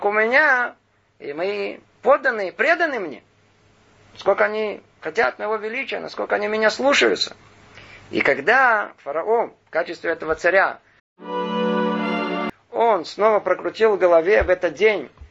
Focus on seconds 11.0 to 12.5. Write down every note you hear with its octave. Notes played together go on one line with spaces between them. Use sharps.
F#3 A3 D4 B4
F5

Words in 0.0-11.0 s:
у меня и мои подданные преданы мне, сколько они хотят моего величия, насколько они меня слушаются– и когда фараон в качестве этого царя,